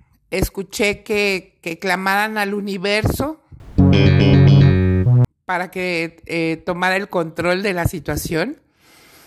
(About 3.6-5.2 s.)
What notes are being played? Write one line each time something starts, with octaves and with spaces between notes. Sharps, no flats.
F#2 C#3
G2
F#2
G2
F#2
G2
F#2
B2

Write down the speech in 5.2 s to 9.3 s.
para que eh, tomara el control de la situación.